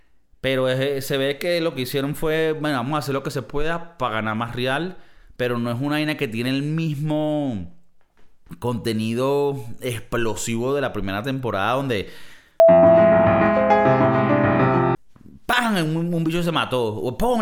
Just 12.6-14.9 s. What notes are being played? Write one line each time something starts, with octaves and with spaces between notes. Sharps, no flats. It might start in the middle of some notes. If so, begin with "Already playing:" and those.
Already playing: E5
F2
A2 E5
G#3
B1
B1
G#3
C4
G#4
C3
A2
G#3
D4
B1
C3
F3